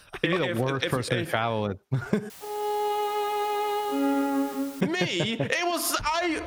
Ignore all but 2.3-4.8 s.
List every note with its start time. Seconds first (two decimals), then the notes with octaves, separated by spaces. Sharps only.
2.47 G#4
3.91 C#4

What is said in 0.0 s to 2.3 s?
you're the worst if, person if, to travel with.